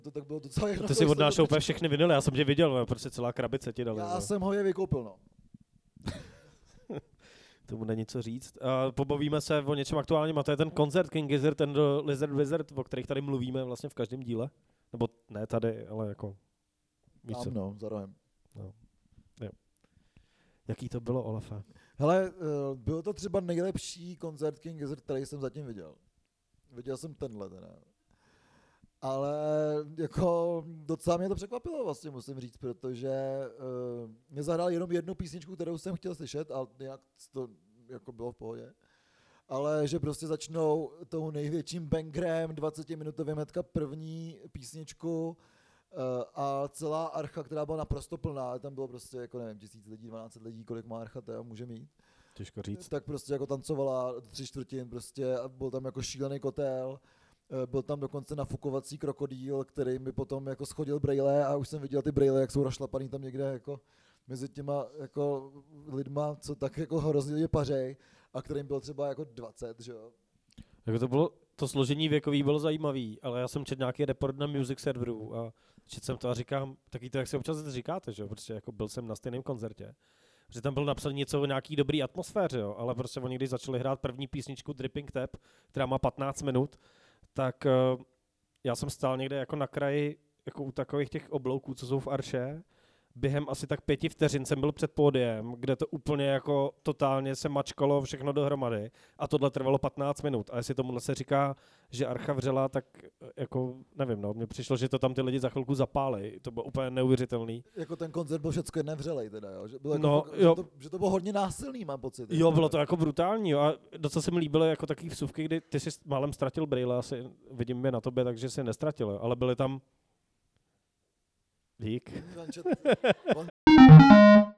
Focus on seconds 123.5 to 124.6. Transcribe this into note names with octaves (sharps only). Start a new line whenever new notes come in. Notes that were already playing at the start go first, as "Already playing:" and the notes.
D#4
C4
D#3
C#4
G#3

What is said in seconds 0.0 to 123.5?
to tak bylo docela jedno. Ty si odnášel úplně všechny vinily, já jsem tě viděl, no, protože celá krabice ti dali. Já no. jsem ho je vykoupil, no. Tomu není co říct. Uh, pobavíme se o něčem aktuálním a to je ten koncert King Gizzard and the Lizard Wizard, o kterých tady mluvíme vlastně v každém díle. Nebo ne tady, ale jako... Víš Tam, co? no, za rohem. No. Jo. Jaký to bylo, Olefe? Hele, eh, byl to třeba nejlepší koncert King Gizzard, který jsem zatím viděl. Viděl jsem tenhle teda. Ale jako docela mě to překvapilo vlastně, musím říct, protože uh, mě zahrál jenom jednu písničku, kterou jsem chtěl slyšet a nějak to jako bylo v pohodě. Ale že prostě začnou tou největším bangrem 20 minutovým hnedka první písničku uh, a celá archa, která byla naprosto plná, tam bylo prostě jako nevím, tisíc lidí, 12 lidí, kolik má archa teda může mít. Těžko říct. Tak prostě jako tancovala tři čtvrtin prostě a byl tam jako šílený kotel. Eh, Byl tam dokonce nafukovací krokodýl, který mi potom jako schodil brejle a už jsem viděl ty brejle, jak jsou rašlapaný tam někde jako mezi těma jako lidma, co tak jako hrozně pařej a kterým byl třeba jako 20, že jo. Jako to bylo to složení věkový bylo zajímavý, ale já jsem četl nějaký report na music serveru a četl jsem to a říkám, taky to, jak si občas říkáte, že jo, prostě jako byl jsem na stejném koncertě, že tam byl napsaný něco o nějaký dobrý atmosféře, jo, ale prostě oni když začali hrát první písničku Dripping Tap, která má 15 minut, tak eh, já jsem stál někde jako na kraji, jako u takových těch oblouků, co jsou v Arše, během asi tak pěti vteřin jsem byl před pódiem, kde to úplně jako totálně se mačkalo všechno dohromady a tohle trvalo 15 minut. A jestli tomu se říká, že archa vřela, tak eh, jako nevím, no, mně přišlo, že to tam ty lidi za chvilku zapálí. To bylo úplně neuvěřitelný. Jako ten koncert byl všechno nevřelej teda, jo? Že, bylo jako No, fakt, jo. Že, to, že to bylo hodně násilný, mám pocit. Jo, bylo to jako brutální jo. a docela se mi líbilo jako takový vsuvky, kdy ty si málem ztratil brýle, asi vidím je na tobě, takže si nestratil, ale byly tam Dík. On čet, on